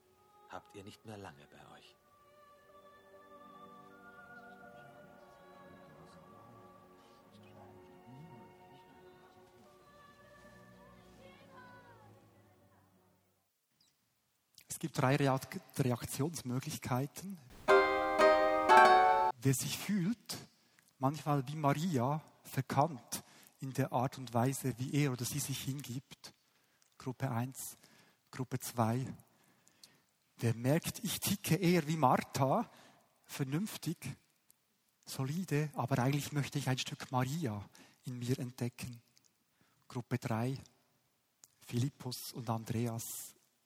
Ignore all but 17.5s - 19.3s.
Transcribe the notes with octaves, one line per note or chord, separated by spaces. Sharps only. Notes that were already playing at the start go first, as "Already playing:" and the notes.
D#4 G4 C5 F5
D#4 G4 C5 D#5
F#4 A4 C#5 F#5
G5
F#5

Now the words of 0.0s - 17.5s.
habt ihr nicht mehr lange bei euch. Es gibt drei Reaktionsmöglichkeiten.